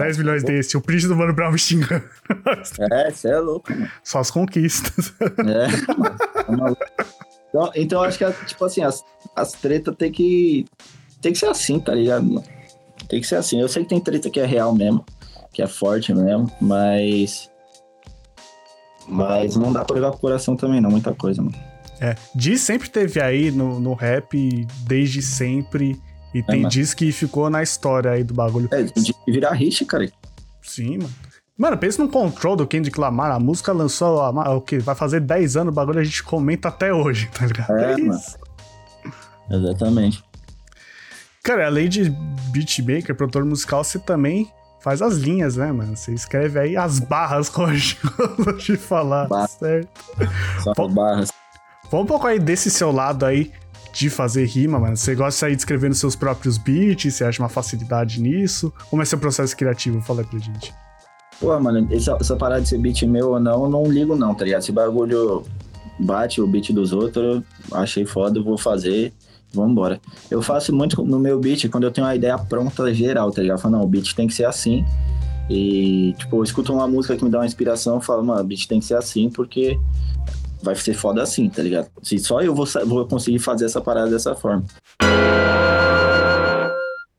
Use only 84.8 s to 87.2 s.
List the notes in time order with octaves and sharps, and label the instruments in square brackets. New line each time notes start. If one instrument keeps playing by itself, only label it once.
[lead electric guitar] C2 E3 [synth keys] F2 G#3 B5 [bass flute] C5 [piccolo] F6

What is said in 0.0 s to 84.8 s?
10 milhões desse. O print do Mano Brown me xingando. É, você é louco, mano. Só as conquistas. É, mano. Tá maluco. Então, então eu acho que, tipo assim, as, as tretas tem que. Tem que ser assim, tá ligado? mano? Tem que ser assim. Eu sei que tem treta que é real mesmo, que é forte mesmo, mas. Mas não dá pra levar pro coração também, não, muita coisa, mano. É. Diz sempre teve aí no, no rap, desde sempre. E tem mano. diz que ficou na história aí do bagulho. É, de virar hit, cara. Sim, mano. Mano, pensa no control do Kendrick Lamar. A música lançou há- o que? Vai fazer 10 anos, o bagulho a gente comenta até hoje, tá ligado? É, mano. isso. Exatamente. Cara, além de beatmaker, produtor musical, você também faz as linhas, né, mano? Você escreve aí as barras, gosta de falar, Barra. certo? Só Pô. barras. Fala um pouco aí desse seu lado aí de fazer rima, mano. Você gosta aí de escrever nos seus próprios beats? Você acha uma facilidade nisso? Como é seu processo criativo? Fala aí pra gente. Pô, mano, essa, essa parada de ser beat meu ou não, eu não ligo não, tá ligado? Esse bagulho bate o beat dos outros, achei foda, vou fazer, vambora. Eu faço muito no meu beat quando eu tenho uma ideia pronta geral, tá ligado? Eu falo, não, o beat tem que ser assim. E, tipo, eu escuto uma música que me dá uma inspiração, eu falo, mano, o beat tem que ser assim porque vai ser foda assim, tá ligado? Se só eu vou, vou conseguir fazer essa parada dessa forma.